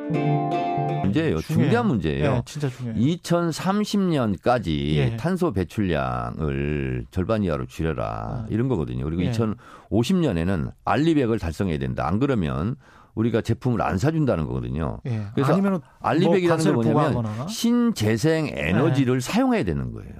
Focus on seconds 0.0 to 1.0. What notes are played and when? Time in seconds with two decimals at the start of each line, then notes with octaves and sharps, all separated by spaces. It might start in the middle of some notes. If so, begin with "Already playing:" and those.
Already playing: A3 D4
0.10 E3
0.14 D3 F3 C4 G4 C5
0.51 F3 C4 G4 C5
0.77 D3
0.89 F3